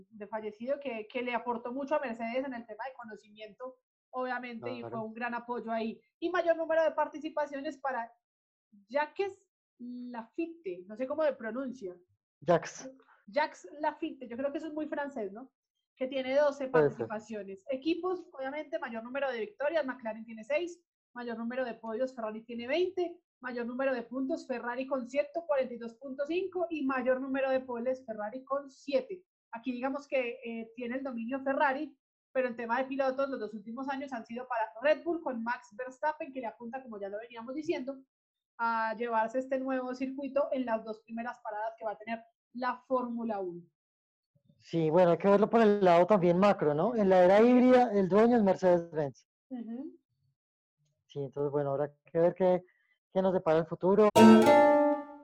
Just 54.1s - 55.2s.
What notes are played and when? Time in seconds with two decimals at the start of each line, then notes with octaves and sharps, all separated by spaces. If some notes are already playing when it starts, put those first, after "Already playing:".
54.16 D#2 A#2 A3 D#4 E5 A#5
54.42 C#4 D4